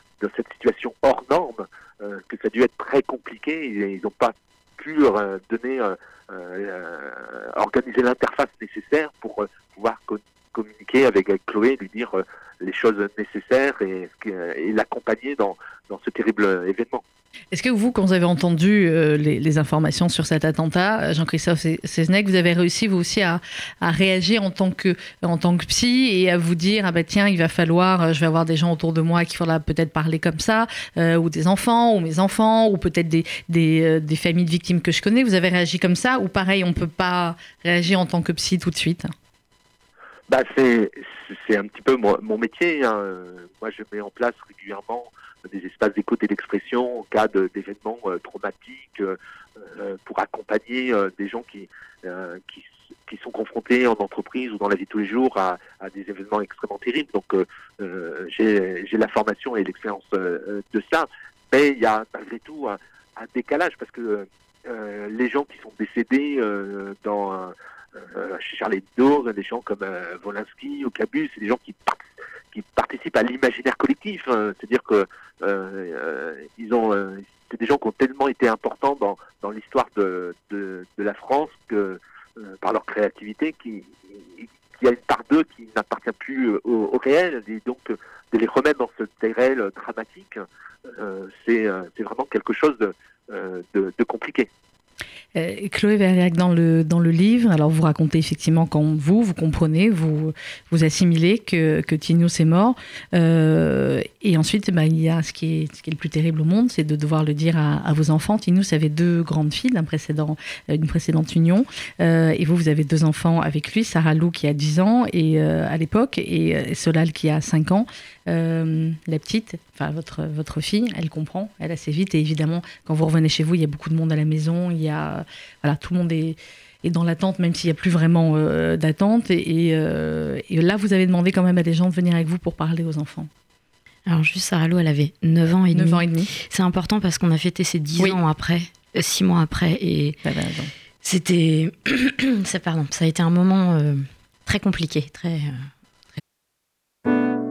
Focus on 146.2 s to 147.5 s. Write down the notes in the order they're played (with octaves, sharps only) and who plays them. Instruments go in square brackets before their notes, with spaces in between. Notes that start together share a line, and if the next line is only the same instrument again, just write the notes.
[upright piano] B2 A3 D4 [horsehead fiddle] B3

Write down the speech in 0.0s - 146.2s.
dans cette situation hors norme, que ça a dû être très compliqué, et ils n'ont pas pu donner euh, organiser l'interface nécessaire pour euh, pouvoir communiquer avec, Chloé lui dire euh, les choses nécessaires et, et l'accompagner dans, dans ce terrible événement. Est-ce que vous, quand vous avez entendu euh, les, informations sur cet attentat, euh, Jean-Christophe Seznec, vous avez réussi vous aussi à, réagir en tant, que, en tant que psy et à vous dire ah ben tiens il va falloir, euh, je vais avoir des gens autour de moi qui faudra peut-être parler comme ça, ou des enfants, ou mes enfants, ou peut-être des, des, familles de victimes que je connais. Vous avez réagi comme ça ou pareil on peut pas réagir en tant que psy tout de suite? Bah c'est c'est un petit peu mon, mon métier. Hein. Moi je mets en place régulièrement des espaces d'écoute et d'expression en cas d'événements euh, traumatiques euh, euh, pour accompagner des gens qui, qui, qui sont confrontés en entreprise ou dans la vie de tous les jours à, à des événements extrêmement terribles. Donc j'ai la formation et l'expérience de ça, mais il y a malgré tout un, un décalage parce que les gens qui sont décédés dans chez Charlie Hebdo, des gens comme euh, Volinsky ou Cabus, c'est des gens qui qui participent à l'imaginaire collectif. Hein. C'est-à-dire que euh, euh, ils ont, euh, c'est des gens qui ont tellement été importants dans, dans l'histoire de, de, la France que par leur créativité, qui, qui a une part d'eux qui n'appartient plus au, au, réel, et donc de les remettre dans ce réel dramatique, c'est, vraiment quelque chose de, de compliqué. Euh, Chloé Verriac, dans le, dans le livre, alors vous racontez effectivement quand vous, vous comprenez, vous, vous assimilez que, que est mort. Euh, et ensuite, bah, il y a ce qui, est, ce qui est le plus terrible au monde, c'est de devoir le dire à, vos enfants. Tinius avait deux grandes filles d'une précédent, euh, précédente union. et vous, vous avez deux enfants avec lui, Sarah Lou qui a 10 ans et, à l'époque, et Solal qui a 5 ans. la petite, enfin votre, votre fille, elle comprend, elle assez vite. Et évidemment, quand vous revenez chez vous, il y a beaucoup de monde à la maison, y a voilà, tout le monde est, dans l'attente, même s'il n'y a plus vraiment euh, d'attente. Euh, et, là, vous avez demandé quand même à des gens de venir avec vous pour parler aux enfants. Alors juste, Sarah Lou, elle avait 9 ans et 9 demi. ans et demi. C'est important parce qu'on a fêté ses 10 ans après, 6 euh, mois après. Et c'était... ça, pardon, ça a été un moment très compliqué, très... très